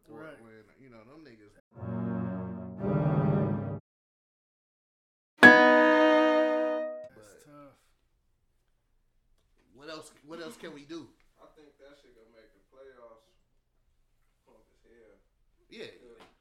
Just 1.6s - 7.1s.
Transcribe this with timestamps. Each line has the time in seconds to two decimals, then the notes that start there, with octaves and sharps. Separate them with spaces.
1.75 F#2 A#2
2.79 G#1 D2 C#3 G3
5.43 B3 D#4 D#5 G#6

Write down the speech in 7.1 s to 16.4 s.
That's but tough. what else? What else can we do? I think that shit gonna make the playoffs pump as hell. Yeah,